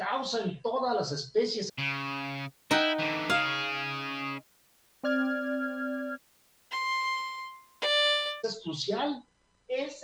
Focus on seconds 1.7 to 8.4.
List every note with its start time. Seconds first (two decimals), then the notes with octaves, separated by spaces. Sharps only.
1.79 C#3
2.71 D#4 E4 F#5 G5
2.99 D3 E3
3.30 C#3 G#4 F5
5.03 C4 D5 F6 G#6
6.71 C6
7.81 D5